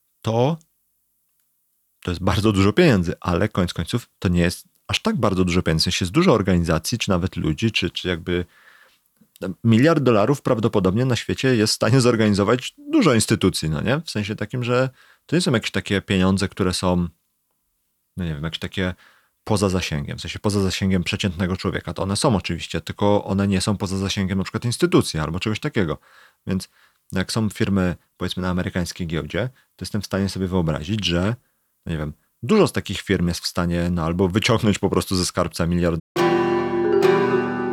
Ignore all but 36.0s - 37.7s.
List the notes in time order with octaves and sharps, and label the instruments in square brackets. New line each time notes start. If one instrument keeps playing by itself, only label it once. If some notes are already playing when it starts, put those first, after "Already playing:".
[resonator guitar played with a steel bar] E2 B2 G3 [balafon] F4
[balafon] F4
G#4
G4
[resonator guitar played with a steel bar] E2 B2 G3 [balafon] F#4
[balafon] F#4